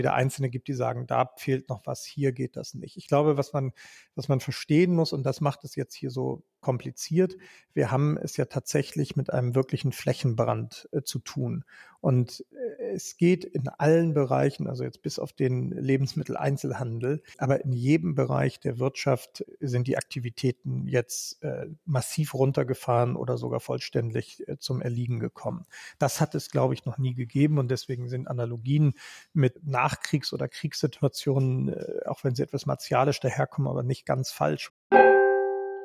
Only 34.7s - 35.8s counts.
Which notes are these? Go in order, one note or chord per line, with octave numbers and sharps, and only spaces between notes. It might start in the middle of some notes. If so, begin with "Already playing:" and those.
G4 C5 G#5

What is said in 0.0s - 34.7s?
wieder Einzelne gibt, die sagen, da fehlt noch was, hier geht das nicht. Ich glaube, was man, was man verstehen muss, und das macht es jetzt hier so kompliziert. Wir haben es ja tatsächlich mit einem wirklichen Flächenbrand äh, zu tun. Und äh, es geht in allen Bereichen, also jetzt bis auf den Lebensmitteleinzelhandel, aber in jedem Bereich der Wirtschaft sind die Aktivitäten jetzt äh, massiv runtergefahren oder sogar vollständig äh, zum Erliegen gekommen. Das hat es, glaube ich, noch nie gegeben und deswegen sind Analogien mit Nachkriegs- oder Kriegssituationen, äh, auch wenn sie etwas martialisch daherkommen, aber nicht ganz falsch,